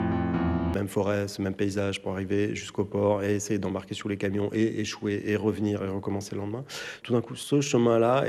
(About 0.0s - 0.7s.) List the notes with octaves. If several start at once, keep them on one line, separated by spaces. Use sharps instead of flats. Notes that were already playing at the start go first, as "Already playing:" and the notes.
Already playing: F2 A2
F2
E2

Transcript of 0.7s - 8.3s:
même forêt, ce même paysage pour arriver jusqu'au port et essayer d'embarquer sur les camions et échouer et revenir et recommencer le lendemain. Tout d'un coup, ce chemin-là